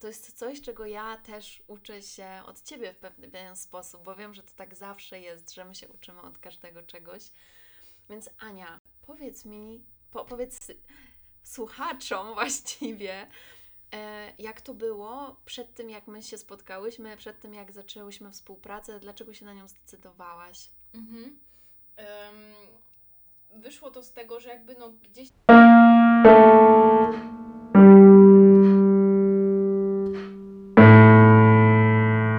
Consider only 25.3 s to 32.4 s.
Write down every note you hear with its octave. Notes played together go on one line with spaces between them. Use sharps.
A#3
A3
G3
A2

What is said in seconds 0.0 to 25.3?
to jest coś, czego ja też uczę się od Ciebie w pewien sposób, bo wiem, że to tak zawsze jest, że my się uczymy od każdego czegoś. Więc Ania, powiedz mi, po, powiedz słuchaczom właściwie, e, jak to było przed tym, jak my się spotkałyśmy, przed tym, jak zaczęłyśmy współpracę, dlaczego się na nią zdecydowałaś? Mhm. Um, wyszło to z tego, że jakby no gdzieś